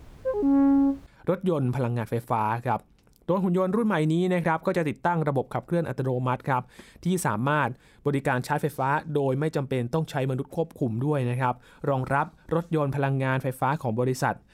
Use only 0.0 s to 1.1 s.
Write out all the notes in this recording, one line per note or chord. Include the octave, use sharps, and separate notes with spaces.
C5
G#4
C#4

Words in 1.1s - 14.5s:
รถยนต์พลังงานไฟฟ้าครับตัวหุ่นยนต์รุ่นใหม่นี้นะครับก็จะติดตั้งระบบขับเคลื่อนอัตโนมัติครับที่สามารถบริการชาร์จไฟฟ้า โดยไม่จำเป็นต้องใช้มนุษย์ควบคุมด้วยนะครับรองรับรถยนต์พลังงานไฟฟ้าของบริษัท